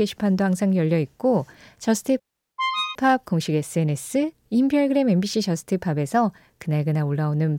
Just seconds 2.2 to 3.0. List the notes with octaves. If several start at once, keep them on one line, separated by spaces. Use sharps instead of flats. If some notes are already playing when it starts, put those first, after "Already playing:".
C6
D#6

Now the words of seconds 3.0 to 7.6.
Pop 공식 SNS, 인별그램 MBC Just Pop에서 그날그날 올라오는